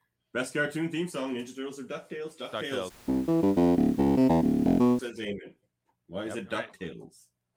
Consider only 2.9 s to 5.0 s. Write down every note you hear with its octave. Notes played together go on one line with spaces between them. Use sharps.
C2
E3
G2
F2
D1
C#2
C3
E2
D1
F1
B2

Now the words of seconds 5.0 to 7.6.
says Eamon. Why is it Ducktales?